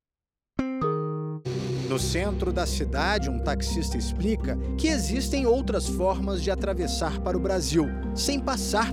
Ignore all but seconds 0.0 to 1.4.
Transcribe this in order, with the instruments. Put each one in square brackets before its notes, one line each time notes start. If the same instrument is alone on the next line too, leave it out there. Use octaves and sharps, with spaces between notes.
[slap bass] C4
[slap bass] D#3 [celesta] G#4 A#4 D#6